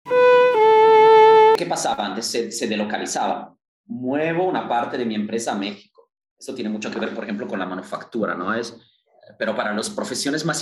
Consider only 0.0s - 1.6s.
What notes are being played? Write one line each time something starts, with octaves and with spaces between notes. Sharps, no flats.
B4
A4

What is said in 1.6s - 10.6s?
qué pasaba antes? Se, se delocalizaba. Muevo una parte de mi empresa a México. Eso tiene mucho que ver, por ejemplo, con la manufactura, ¿no? Es, pero para las profesiones más